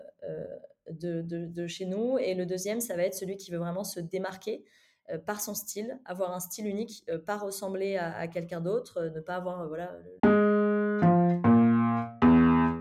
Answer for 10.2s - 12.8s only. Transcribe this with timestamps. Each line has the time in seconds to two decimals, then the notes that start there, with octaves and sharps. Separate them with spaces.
10.23 G#3
11.02 F3
11.44 A#2
12.22 E2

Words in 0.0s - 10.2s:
euh, de, chez nous. Et le deuxième, ça va être celui qui veut vraiment se démarquer par son style, avoir un style unique, pas ressembler à, quelqu'un d'autre, ne pas avoir voilà